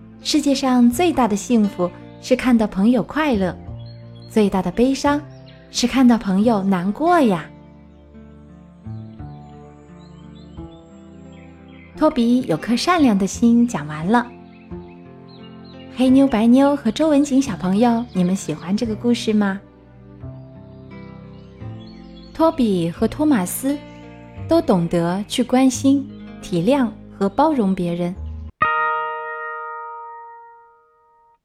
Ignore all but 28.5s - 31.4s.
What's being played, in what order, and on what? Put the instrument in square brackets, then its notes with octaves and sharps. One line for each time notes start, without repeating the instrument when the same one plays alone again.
[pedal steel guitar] A#4 D#5